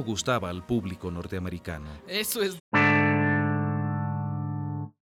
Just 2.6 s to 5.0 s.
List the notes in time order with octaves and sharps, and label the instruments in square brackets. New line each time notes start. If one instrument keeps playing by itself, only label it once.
[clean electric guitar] G#2 D3 A3 D4